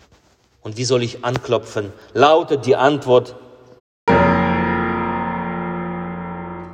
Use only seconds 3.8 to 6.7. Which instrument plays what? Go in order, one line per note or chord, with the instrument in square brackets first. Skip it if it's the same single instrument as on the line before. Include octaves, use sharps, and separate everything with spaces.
[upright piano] F#1 F2 A#4